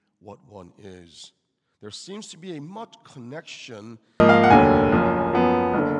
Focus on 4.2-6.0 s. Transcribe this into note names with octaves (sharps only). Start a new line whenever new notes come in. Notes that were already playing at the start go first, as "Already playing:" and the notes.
Already playing: G#2 F3 A#3 D#5
F5
F#5
F1 D#2 D3 F#3 G#5
F#1 F#2 F3
F#2 F3 B3
F#1 D3